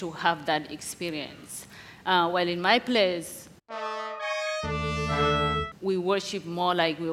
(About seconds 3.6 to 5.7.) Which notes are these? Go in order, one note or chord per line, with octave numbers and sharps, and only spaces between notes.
A3 D#5
D#5 G#5 C#6
D#2 A3 D4
D3 E5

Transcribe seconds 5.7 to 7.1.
we worship more like we're